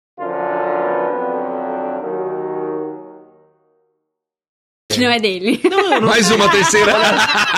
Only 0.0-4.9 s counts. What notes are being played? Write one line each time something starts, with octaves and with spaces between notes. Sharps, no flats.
F#2 D3 F3 F4
D4
B3
F2 D3 F#3
D#2 D#3 F#3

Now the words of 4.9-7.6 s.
Que não é dele. Mais uma terceira.